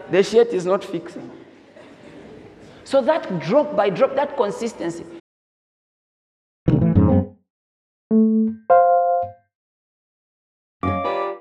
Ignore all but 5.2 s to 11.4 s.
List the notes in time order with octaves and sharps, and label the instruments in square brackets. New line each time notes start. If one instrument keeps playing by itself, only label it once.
[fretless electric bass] D2 C3 D#3 E3
A2 E3
F2 G#2 C#3
F#2 G#3 B3 C4
[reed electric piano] A3
C5 F5
[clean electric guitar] F#2 [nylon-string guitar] C#5 D#5 F5 [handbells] D6
[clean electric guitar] F4 G4 D5 [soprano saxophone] B4